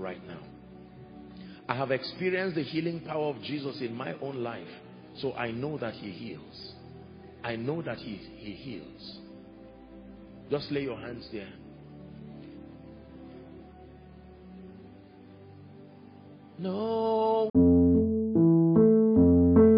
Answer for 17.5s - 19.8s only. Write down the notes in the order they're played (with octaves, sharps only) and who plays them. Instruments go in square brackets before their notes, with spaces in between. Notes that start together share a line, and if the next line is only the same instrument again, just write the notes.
[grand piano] F2
A3
E3
A3
F2
A3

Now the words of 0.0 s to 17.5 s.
right now. I have experienced the healing power of Jesus in my own life. So I know that he heals. I know that he, he heals. Just lay your hands there. No